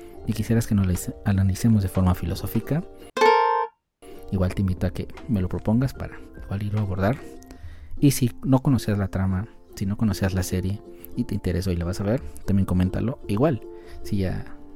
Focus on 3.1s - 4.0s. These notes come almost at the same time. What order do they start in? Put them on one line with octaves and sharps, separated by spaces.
C5 A4 A#4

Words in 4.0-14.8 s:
igual te invito a que me lo propongas para igual irlo a abordar. Y si no conocías la trama, si no conocías la serie y te interesó y la vas a ver, también coméntalo. Igual, si ya,